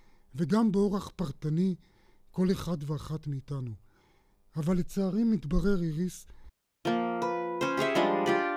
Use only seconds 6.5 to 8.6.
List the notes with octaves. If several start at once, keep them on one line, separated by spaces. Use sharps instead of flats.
F3 A#3
B4
C#4 C5
G4 G#4 C#5 E5
F3 G3 G#3 D4
F4 G4 D5